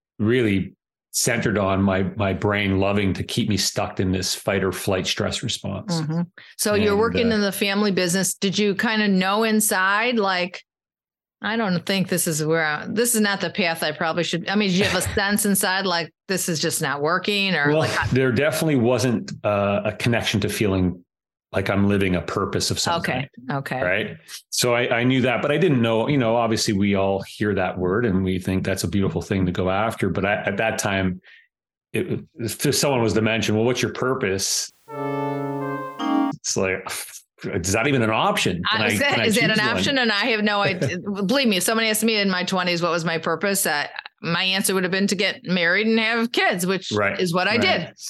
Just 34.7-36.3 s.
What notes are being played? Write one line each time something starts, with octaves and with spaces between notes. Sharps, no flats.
C#3 D4 A4
C5
G#3 A#3 C#4 D#4 G5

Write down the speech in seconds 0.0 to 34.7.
really centered on my my brain loving to keep me stuck in this fight or flight stress response. Mm-hmm. So and, you're working uh, in the family business. Did you kind of know inside like I don't think this is where I, this is not the path I probably should. I mean, do you have a sense inside like this is just not working, or well, like there definitely wasn't uh, a connection to feeling like I'm living a purpose of something. Okay. Okay. Right. So I, I knew that, but I didn't know, you know, obviously we all hear that word and we think that's a beautiful thing to go after. But I, at that time, it, if someone was to mention, well, what's your purpose?